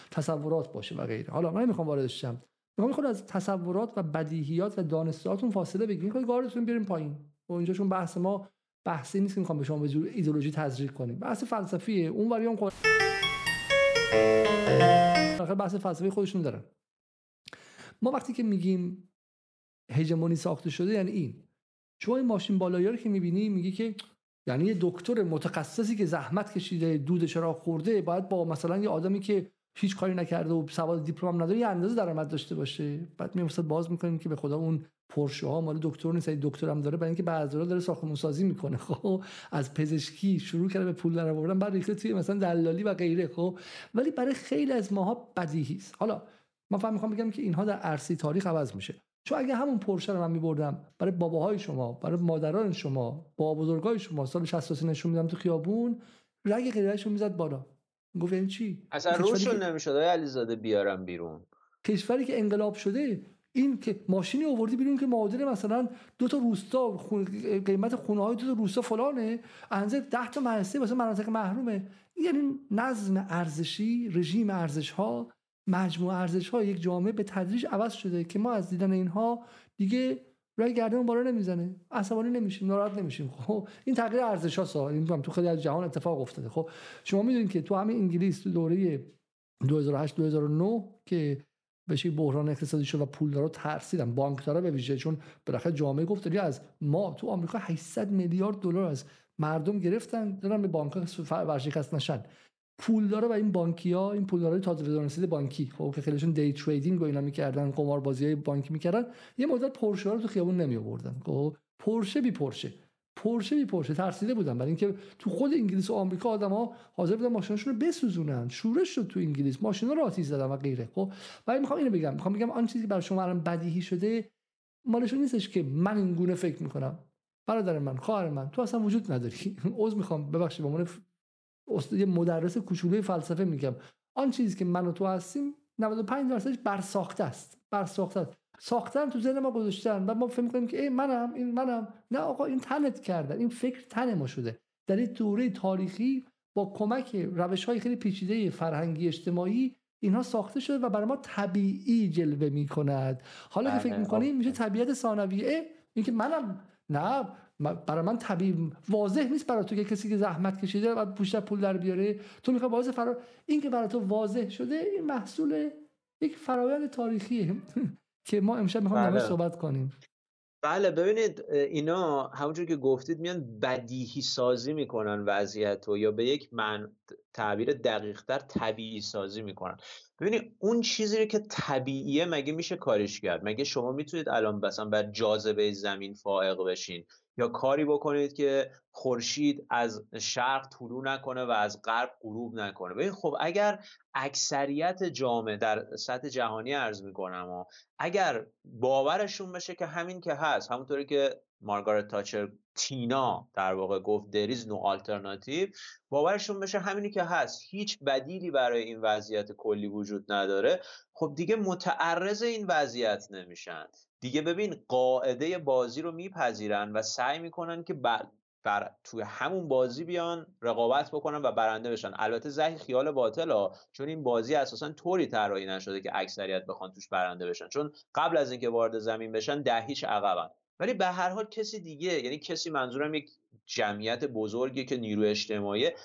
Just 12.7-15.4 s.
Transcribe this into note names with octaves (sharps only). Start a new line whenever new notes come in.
A4
G4
C#6
A#5
C#5
A#4
A2
G#3
C2
F3
D#4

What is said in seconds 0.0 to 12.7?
تصورات باشه و غیره. حالا من نمی‌خوام واردش شم. می‌خوام خود از تصورات و بدیهیات و دانستهاتون فاصله بگیرید خود گاردتون بیاریم پایین. و اینجا چون بحث ما بحثی نیست که می‌خوام به شما به جور ایدئولوژی تزریق کنیم. بحث فلسفیه. اون وری هم